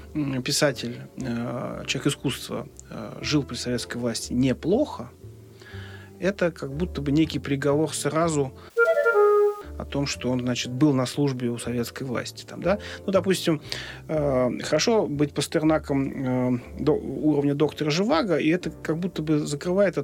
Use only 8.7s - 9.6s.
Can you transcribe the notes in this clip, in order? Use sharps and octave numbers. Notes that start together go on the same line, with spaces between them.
A#4
E5
D5
A#4
G#4